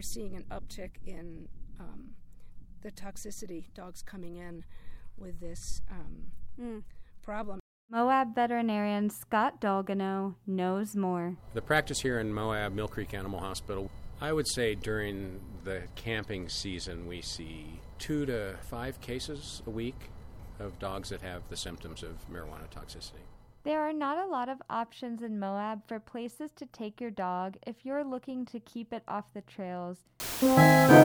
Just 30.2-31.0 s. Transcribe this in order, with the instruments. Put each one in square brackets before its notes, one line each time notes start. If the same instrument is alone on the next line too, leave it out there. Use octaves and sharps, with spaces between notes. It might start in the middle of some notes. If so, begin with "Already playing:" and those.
[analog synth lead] C4
[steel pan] D#3 [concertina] E5 G#5
[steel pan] C#3 D#4 F4 [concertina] A3 B3 G5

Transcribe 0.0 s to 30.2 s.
seeing an uptick in um, the toxicity dogs coming in with this mm. problem. Moab veterinarian Scott Dalgano knows more. The practice here in Moab Mill Creek Animal Hospital, I would say during the camping season, we see two to five cases a week of dogs that have the symptoms of marijuana toxicity. There are not a lot of options in Moab for places to take your dog if you're looking to keep it off the trails,